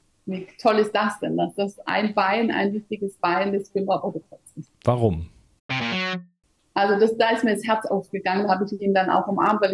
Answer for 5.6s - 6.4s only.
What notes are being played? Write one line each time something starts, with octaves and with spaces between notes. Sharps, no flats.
C3
A#2
F#3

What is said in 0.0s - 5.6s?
Wie toll ist das denn, dass das ein Bein, ein wichtiges Bein des ist? Warum?